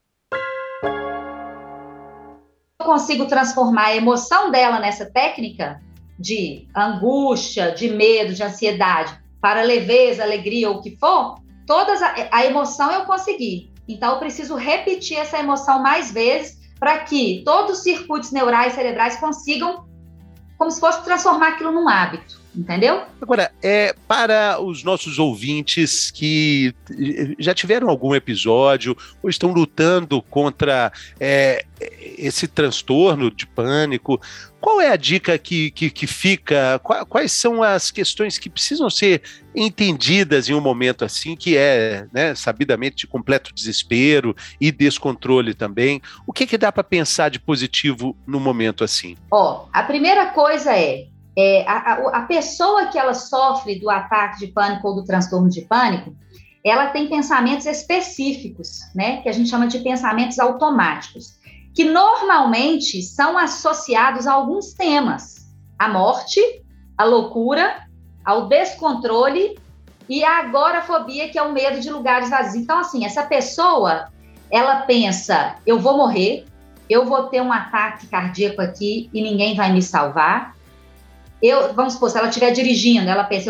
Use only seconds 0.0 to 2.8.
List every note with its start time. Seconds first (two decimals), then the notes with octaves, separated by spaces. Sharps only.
0.32 C5 F6 G#6 B6
0.83 D2 G#4 C#5 F5 C#6 G#6